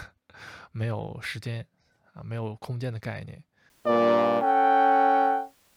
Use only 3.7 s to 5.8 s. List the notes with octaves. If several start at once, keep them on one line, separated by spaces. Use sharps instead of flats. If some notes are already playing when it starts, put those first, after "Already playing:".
G2 A#2 D5
C#4 A4 F#5 G5